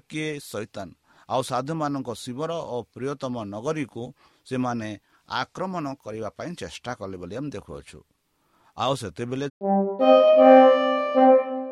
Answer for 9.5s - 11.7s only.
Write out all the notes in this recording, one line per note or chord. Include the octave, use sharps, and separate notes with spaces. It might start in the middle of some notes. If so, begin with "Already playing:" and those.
G3
C4 D#5
C4 D5
C4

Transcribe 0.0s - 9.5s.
କିଏ? ସୈତାନ ଆଉ ସାଧୁମାନଙ୍କ ଶିବର ଓ ପ୍ରିୟତମ ନଗରୀକୁ ସେମାନେ ଆକ୍ରମଣ କରିବା ପାଇଁ ଚେଷ୍ଟା କଲେ ବୋଲି ଆମେ ଦେଖୁଅଛୁ। ଆଉ ସେତେବେଳେ